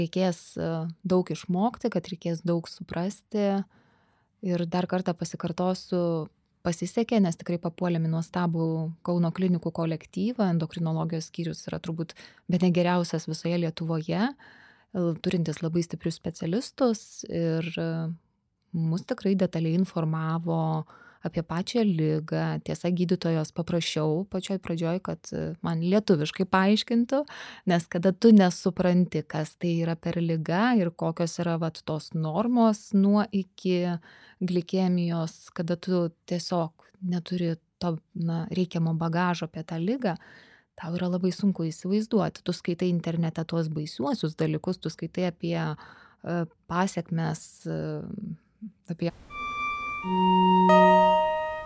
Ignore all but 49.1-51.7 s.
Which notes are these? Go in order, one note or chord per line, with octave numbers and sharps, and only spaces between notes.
D6
F#3 A#5
D#5